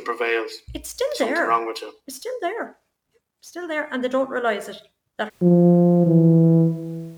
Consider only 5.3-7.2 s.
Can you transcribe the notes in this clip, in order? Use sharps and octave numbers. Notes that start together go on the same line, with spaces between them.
F3
E3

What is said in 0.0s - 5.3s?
be. Still prevails. It's still Something there. wrong with you. It's still there. Still there. And they don't realize it. That